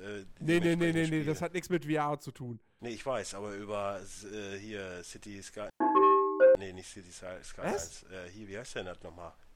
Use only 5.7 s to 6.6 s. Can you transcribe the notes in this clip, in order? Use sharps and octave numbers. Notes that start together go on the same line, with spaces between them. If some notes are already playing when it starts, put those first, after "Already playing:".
D#4
G4
C5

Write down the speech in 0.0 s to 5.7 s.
Äh, nee, nee, nee, nee, nee, das hat nichts mit VR zu tun. Nee, ich weiß, aber über äh, hier City Sky.